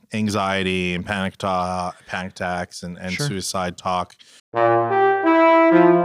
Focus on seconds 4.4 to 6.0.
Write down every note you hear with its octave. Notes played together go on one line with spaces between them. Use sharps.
A#2
G4
E4
F3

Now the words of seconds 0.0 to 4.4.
anxiety and panic ta- panic attacks and, and Sure. suicide talk